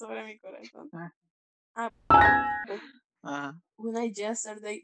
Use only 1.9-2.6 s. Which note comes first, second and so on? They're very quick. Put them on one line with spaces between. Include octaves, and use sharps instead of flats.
E6 G#5 F#6 A#6 G#6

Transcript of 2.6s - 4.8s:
pues Ajá, una es Yesterday